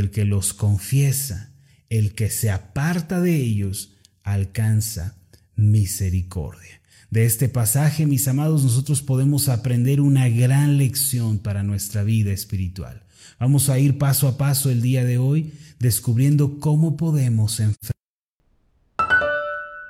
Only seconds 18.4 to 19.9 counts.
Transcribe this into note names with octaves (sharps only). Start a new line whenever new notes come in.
E6
F#6
D5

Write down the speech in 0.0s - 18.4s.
el que los confiesa, el que se aparta de ellos, alcanza misericordia. De este pasaje, mis amados, nosotros podemos aprender una gran lección para nuestra vida espiritual. Vamos a ir paso a paso el día de hoy descubriendo cómo podemos enfrentar